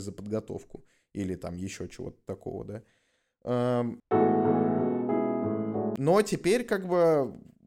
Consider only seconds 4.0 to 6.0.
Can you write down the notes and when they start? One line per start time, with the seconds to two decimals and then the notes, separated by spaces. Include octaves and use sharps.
4.11 B1 A2 E3 G#3 F#4 A4
4.44 B1 A2 E3 G#3
4.76 C#2 B2 G#3
5.08 C#2 B2 G#3 E4 G#4
5.42 A1 A2 G#3
5.74 A2 G#3 D4 F#4